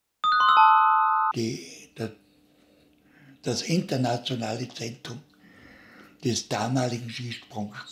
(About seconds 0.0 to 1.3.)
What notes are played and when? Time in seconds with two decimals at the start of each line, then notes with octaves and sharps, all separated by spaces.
0.24 D#6
0.32 F#6
0.40 C6
0.49 E6
0.57 A5